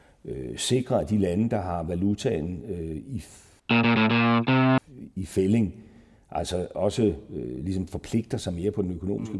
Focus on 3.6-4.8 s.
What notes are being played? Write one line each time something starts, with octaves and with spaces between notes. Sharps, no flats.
A#2
A#2
A2
A#2
C3